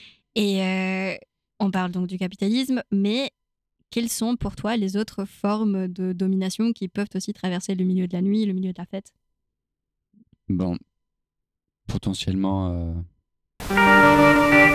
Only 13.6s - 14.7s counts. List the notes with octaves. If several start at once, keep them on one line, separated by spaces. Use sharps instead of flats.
G3
A#4
D4
D3
D4
D4
D3 G4